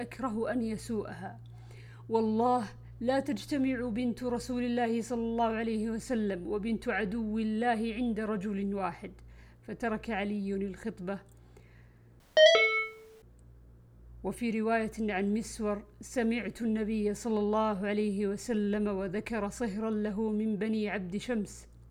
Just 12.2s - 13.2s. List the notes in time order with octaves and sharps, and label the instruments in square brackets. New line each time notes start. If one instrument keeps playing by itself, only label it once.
[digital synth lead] D#5
E5
A4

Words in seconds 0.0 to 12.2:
أكره أن يسوءها. والله لا تجتمع بنت رسول الله صلى الله عليه وسلم وبنت عدو الله عند رجل واحد. فترك علي الخطبة.